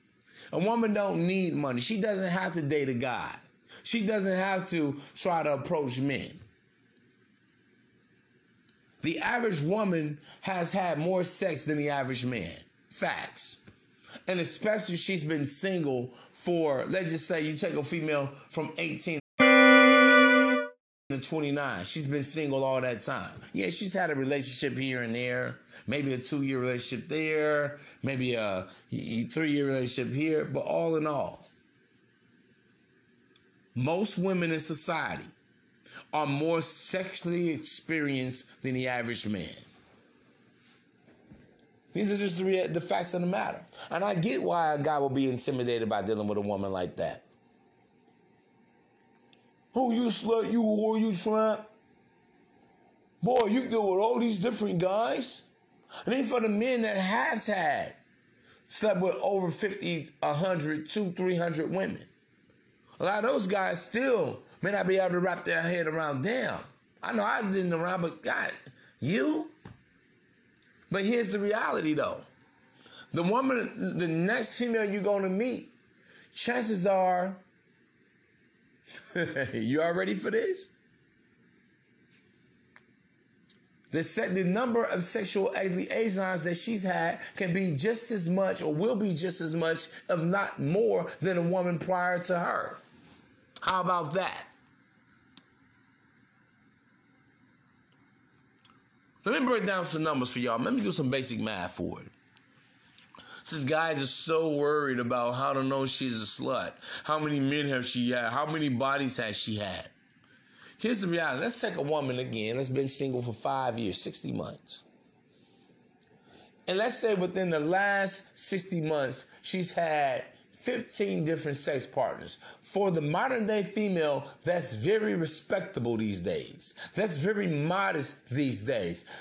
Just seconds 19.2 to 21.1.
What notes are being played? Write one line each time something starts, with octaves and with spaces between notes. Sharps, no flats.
C4 B4 D5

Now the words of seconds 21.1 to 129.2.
to 29. She's been single all that time. Yeah, she's had a relationship here and there, maybe a two year relationship there, maybe a three year relationship here, but all in all, most women in society are more sexually experienced than the average man. These are just the, the facts of the matter. And I get why a guy will be intimidated by dealing with a woman like that. Oh, you slut, you whore, you tramp. Boy, you deal with all these different guys. And then for the men that has had, slept with over 50, 100, 200, 300 women. A lot of those guys still may not be able to wrap their head around, them. I know I didn't around, but God, you? But here's the reality though. The woman, the next female you're going to meet, chances are you are ready for this? The, set, the number of sexual liaisons that she's had can be just as much or will be just as much, if not more, than a woman prior to her. How about that? Let me break down some numbers for y'all. Let me do some basic math for it. Since guys are so worried about how to know she's a slut, how many men have she had, how many bodies has she had. Here's the reality. Let's take a woman again that's been single for five years, 60 months. And let's say within the last 60 months, she's had 15 different sex partners. For the modern day female, that's very respectable these days. That's very modest these days.